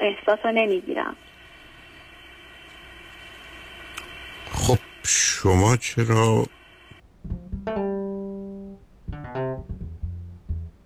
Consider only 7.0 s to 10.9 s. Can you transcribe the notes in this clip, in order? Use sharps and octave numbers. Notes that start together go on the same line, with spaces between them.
E3
F3
G3
A3
G3
E3
D3
B2
C3
F2
F2
E2
F2
E2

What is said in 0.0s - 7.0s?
احساس رو نمی‌گیرم. خب شما چرا؟